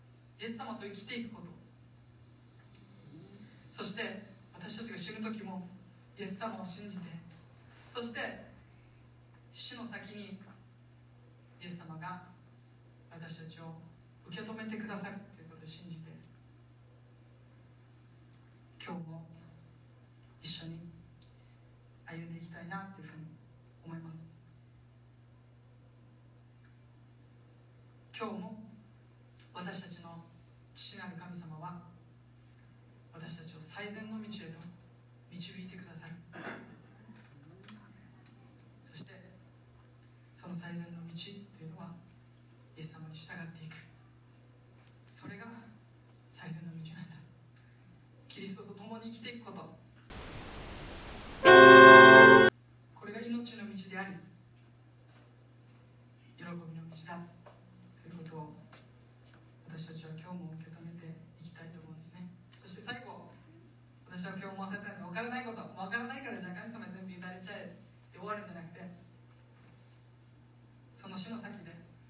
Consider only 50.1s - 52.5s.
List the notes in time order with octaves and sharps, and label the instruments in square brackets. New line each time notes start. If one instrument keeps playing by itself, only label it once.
[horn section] A2 C3 C5 [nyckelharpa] F#4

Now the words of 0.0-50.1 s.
イエス様と生きていくこと。そして私たちが死ぬ時もイエス様を信じてそして死の先にイエス様が私たちを受け止めてくださるということを信じて今日も一緒に歩んでいきたいなというふうに思います。今日も私たちの父なる神様は私たちを最善の道へと導いてくださるそしてその最善の道というのはイエス様に従っていく。それが最善の道なんだ。キリストと共に生きていくこと。